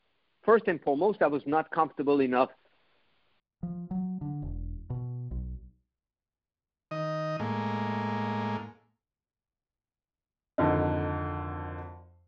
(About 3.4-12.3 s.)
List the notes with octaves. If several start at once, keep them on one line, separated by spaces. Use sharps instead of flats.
F3
F#3
D3
E1
B2
B1
D#3 D#5
A2 G#3 A#3
G#1 F2 D3 D#4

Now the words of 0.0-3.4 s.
first and foremost, I was not comfortable enough